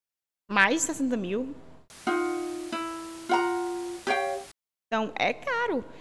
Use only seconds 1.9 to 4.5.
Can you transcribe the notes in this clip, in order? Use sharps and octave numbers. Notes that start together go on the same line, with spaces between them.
D#4 F4 F#5
E4
F4 F#5 A#5
G4 C#5 F5 G5